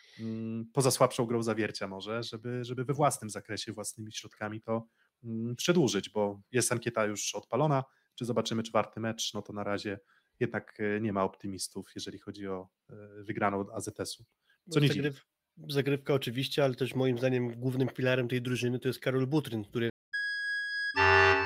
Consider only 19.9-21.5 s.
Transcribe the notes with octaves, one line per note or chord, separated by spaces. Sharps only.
G#6
F#2 G4 A5 A6